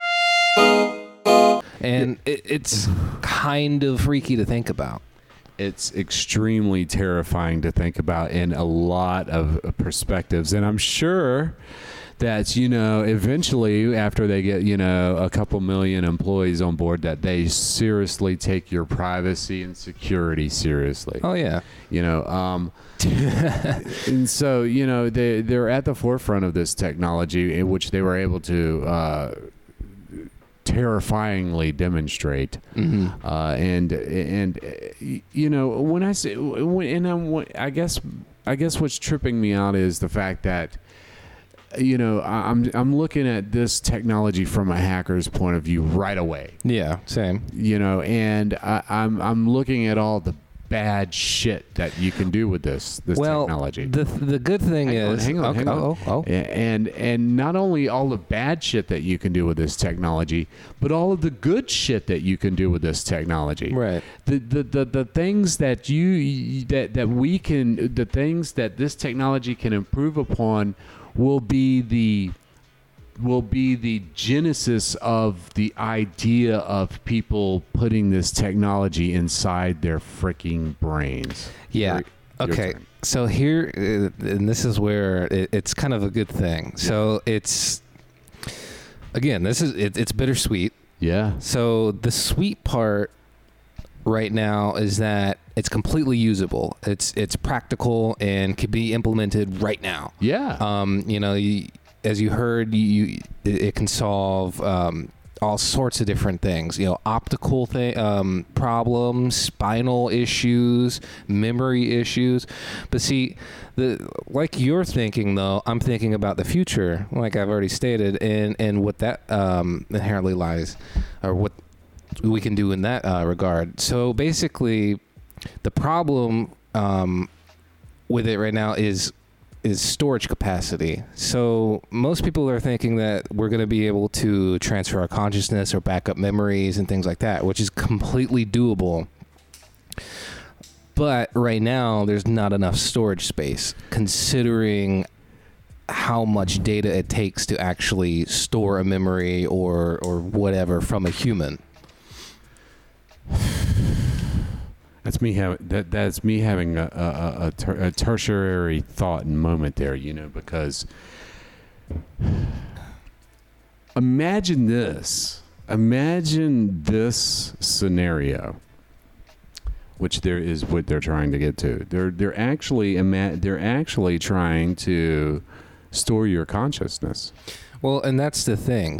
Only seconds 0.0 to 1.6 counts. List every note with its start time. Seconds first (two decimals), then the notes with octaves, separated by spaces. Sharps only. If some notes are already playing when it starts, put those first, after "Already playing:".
Already playing: F5
0.57 G#3 B3 D#4
1.26 G#3 B3 F4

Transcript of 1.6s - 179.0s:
and it, it's kind of freaky to think about. It's extremely terrifying to think about in a lot of perspectives. And I'm sure that, you know, eventually after they get, you know, a couple million employees on board, that they seriously take your privacy and security seriously. Oh yeah, you know um and so you know they they're at the forefront of this technology in which they were able to uh terrifyingly demonstrate Mm-hmm. uh and and uh, you know when i say when and I'm, i guess i guess what's tripping me out is the fact that you know i'm i'm looking at this technology from a hacker's point of view right away yeah, same. you know, and I, I'm I'm looking at all the bad shit that you can do with this this well, technology. the the good thing Hang on, is, hang on, okay, hang on. Oh, oh, oh, A- and and not only all the bad shit that you can do with this technology, but all of the good shit that you can do with this technology. Right. The the the, the things that you that that we can the things that this technology can improve upon will be the will be the genesis of the idea of people putting this technology inside their freaking brains. Yeah. Your- okay. So here, uh, and this is where it, it's kind of a good thing. So it's again, this is it, it's bittersweet. Yeah. So the sweet part right now is that it's completely usable. It's it's practical and can be implemented right now. Yeah. Um, you know, you, as you heard, you it, it can solve um, all sorts of different things. You know, optical thing um, problems, spinal issues, memory issues. But see, the like you're thinking though, I'm thinking about the future, like I've already stated, and and what that um, inherently lies, or what we can do in that uh, regard. So basically, the problem um, with it right now is is storage capacity. So most people are thinking that we're going to be able to transfer our consciousness or backup memories and things like that, which is completely doable. But right now, there's not enough storage space, considering how much data it takes to actually store a memory or or whatever from a human. That's me having that. That's me having a a, a, ter- a tertiary thought and moment there. You know, because imagine this. Imagine this scenario, which there is what they're trying to get to. They're they're actually ima- they're actually trying to store your consciousness. Well, and that's the thing.